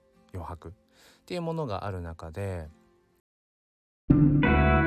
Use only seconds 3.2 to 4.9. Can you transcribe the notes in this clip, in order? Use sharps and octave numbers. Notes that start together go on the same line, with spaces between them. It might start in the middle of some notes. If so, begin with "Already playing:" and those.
D3 C4 D4
D2 G#3 E4 F#4 B4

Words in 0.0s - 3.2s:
余白っていうものがある中で